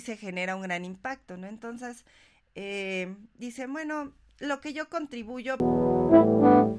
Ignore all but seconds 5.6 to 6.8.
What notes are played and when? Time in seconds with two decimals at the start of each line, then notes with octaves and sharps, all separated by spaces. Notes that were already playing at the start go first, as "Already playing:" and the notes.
Already playing: E2 B2 F#3 B3
6.10 A2 E3 G3 B3 C4 E4
6.41 B3 D4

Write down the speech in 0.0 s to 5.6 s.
se genera un gran impacto, ¿no? Entonces, eh, dicen, bueno, lo que yo contribuyo